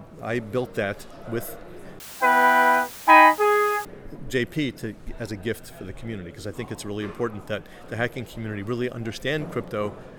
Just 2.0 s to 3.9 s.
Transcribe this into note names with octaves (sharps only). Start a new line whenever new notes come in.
B3 E4 B4 G5
D#4 G5 G#5 B5
G#4